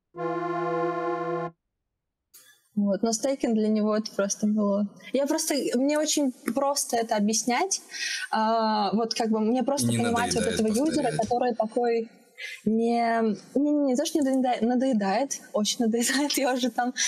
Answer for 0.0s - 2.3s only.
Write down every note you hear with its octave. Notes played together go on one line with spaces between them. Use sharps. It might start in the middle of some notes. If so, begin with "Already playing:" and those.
E3 F4